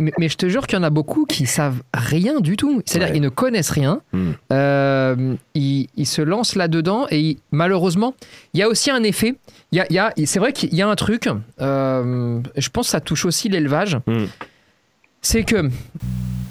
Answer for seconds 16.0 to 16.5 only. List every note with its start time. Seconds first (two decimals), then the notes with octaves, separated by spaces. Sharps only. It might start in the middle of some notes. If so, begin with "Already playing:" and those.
16.02 B1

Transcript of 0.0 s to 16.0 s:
mais, je te jure qu'il y en a beaucoup qui savent rien du tout. C'est-à-dire qu'ils ne connaissent rien. Hmm. Euh, ils, ils se lancent là-dedans et malheureusement, il y a aussi un effet. Y a, il y a- c'est vrai qu'il y a un truc, euh, je pense que ça touche aussi l'élevage. Hmm. C'est que